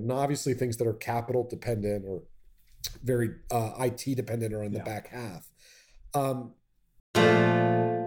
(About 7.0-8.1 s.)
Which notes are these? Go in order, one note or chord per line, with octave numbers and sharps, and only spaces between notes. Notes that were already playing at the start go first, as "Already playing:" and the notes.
A#2 F3 A3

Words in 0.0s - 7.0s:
And obviously, things that are capital dependent or very uh, IT dependent are in the yeah. back half. Um,